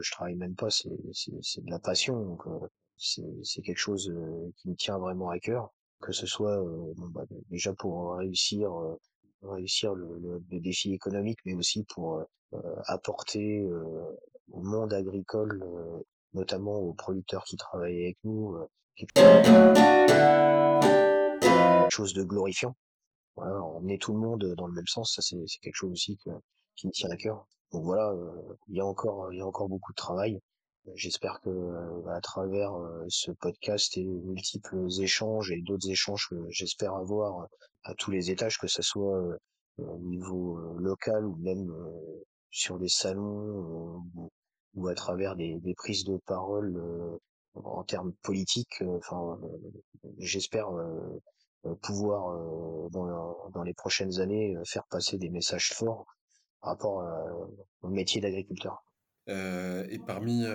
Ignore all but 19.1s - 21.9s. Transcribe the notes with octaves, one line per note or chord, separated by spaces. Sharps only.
A2 C3 F3 G#3 C4 C#4
D#2 A2 D3 F#3
D4 F4 F#4
D3 B3 E4 F#5
D4 G4 G5
F2 E3 F4 B4 D#5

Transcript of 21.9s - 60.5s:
chose de glorifiant voilà, emmener tout le monde dans le même sens, ça c'est quelque chose aussi qui me tient à cœur. Donc voilà, euh, il y a encore il y a encore beaucoup de travail. J'espère que euh, à travers euh, ce podcast et multiples échanges et d'autres échanges que j'espère avoir à tous les étages, que ce soit au niveau local ou même sur des salons ou à travers des prises de parole en termes politiques. Enfin, j'espère euh, pouvoir euh, dans, dans, les prochaines années euh, faire passer des messages forts par rapport au métier d'agriculteur. Euh, et parmi